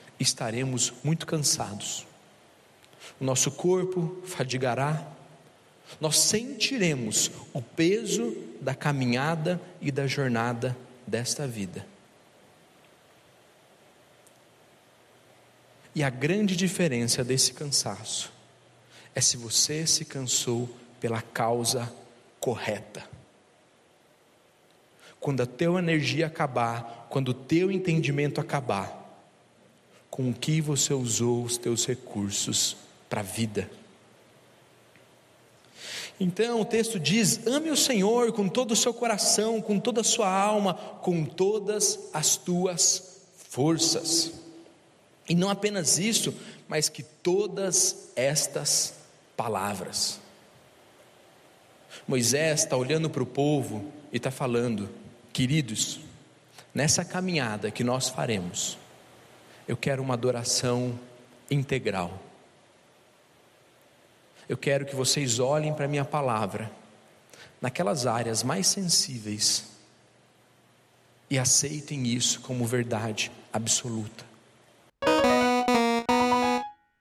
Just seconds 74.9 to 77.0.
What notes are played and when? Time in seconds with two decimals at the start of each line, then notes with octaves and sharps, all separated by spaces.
75.02 C#5
75.06 D#4 B4
75.18 C#5
75.24 B3
75.29 D#5
75.41 F#5
75.67 B3
75.75 A#3
76.09 B3 A#5
76.20 B5
76.31 B5
76.42 G#5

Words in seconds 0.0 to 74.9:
estaremos muito cansados. O nosso corpo fadigará, nós sentiremos o peso da caminhada e da jornada desta vida. E a grande diferença desse cansaço é se você se cansou pela causa correta. Quando a tua energia acabar, quando o teu entendimento acabar, com o que você usou os teus recursos para a vida. Então o texto diz: ame o Senhor com todo o seu coração, com toda a sua alma, com todas as tuas forças. E não apenas isso, mas que todas estas palavras. Moisés está olhando para o povo e está falando: queridos, nessa caminhada que nós faremos, eu quero uma adoração integral eu quero que vocês olhem para a minha palavra, naquelas áreas mais sensíveis e aceitem isso como verdade absoluta.